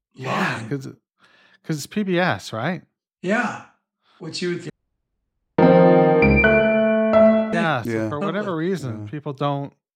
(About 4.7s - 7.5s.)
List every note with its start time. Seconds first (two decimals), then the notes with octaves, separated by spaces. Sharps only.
5.58 D#3 F3 C4
6.22 C#2 D7
6.44 A3 F#6
7.13 E5